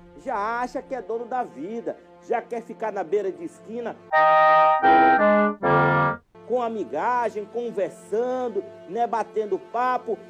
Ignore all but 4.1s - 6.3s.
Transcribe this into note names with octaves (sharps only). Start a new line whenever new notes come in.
D#5 G5 A#5 D#6
C#2 E3 C4 E4 A#4 G5
G#3 D4
F2 D3 G3 A#3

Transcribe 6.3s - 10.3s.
com amigagem, conversando, né, batendo papo.